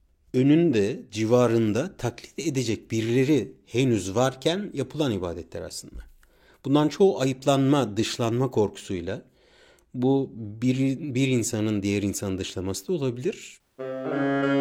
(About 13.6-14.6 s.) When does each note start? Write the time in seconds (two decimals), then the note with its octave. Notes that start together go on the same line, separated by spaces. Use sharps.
13.79 C3
14.05 D#3
14.11 C#3
14.42 C#3